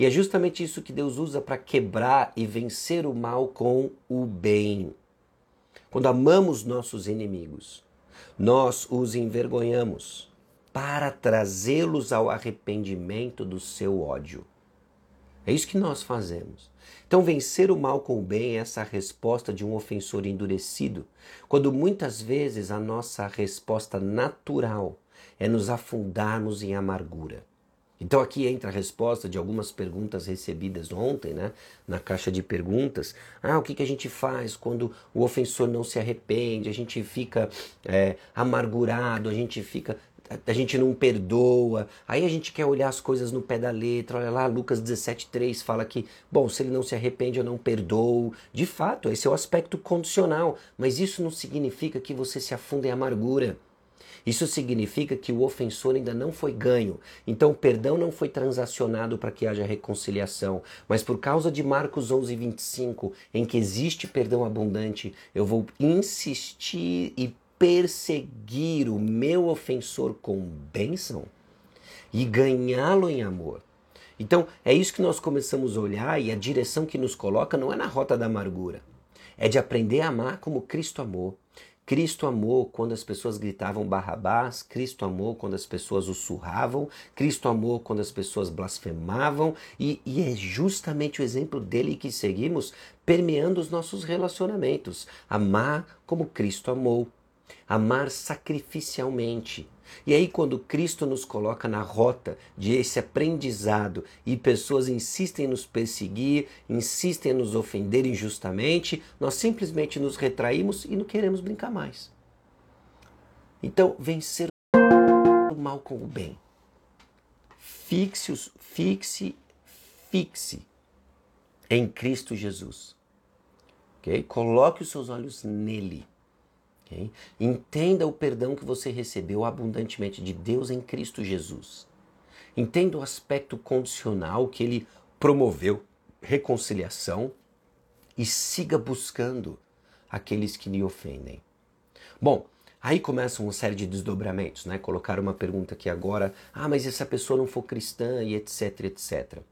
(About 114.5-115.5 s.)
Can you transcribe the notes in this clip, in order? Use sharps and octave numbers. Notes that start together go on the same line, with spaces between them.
A#3 C5
F4
F4
F4